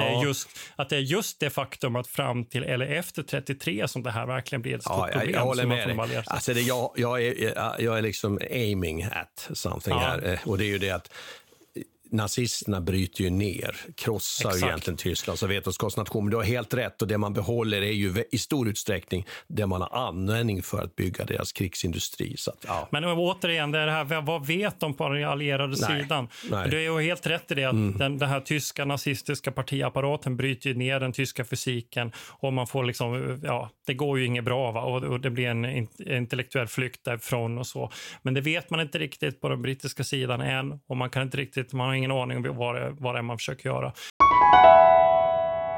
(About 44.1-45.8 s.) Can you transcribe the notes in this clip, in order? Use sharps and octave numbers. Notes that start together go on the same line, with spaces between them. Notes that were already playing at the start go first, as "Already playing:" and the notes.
C#6
B5
G#5
F#5
E5